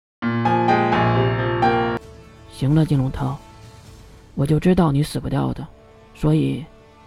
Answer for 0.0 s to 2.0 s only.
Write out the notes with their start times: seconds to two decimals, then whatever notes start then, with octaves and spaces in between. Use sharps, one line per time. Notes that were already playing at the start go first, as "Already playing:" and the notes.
0.22 A#2
0.45 F3 G#5
0.68 G#3 G5
0.92 A#1 G#5
1.15 C3
1.39 F3
1.62 A#3 G5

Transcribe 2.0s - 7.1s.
行了，金龙透，我就知道你死不掉的，所以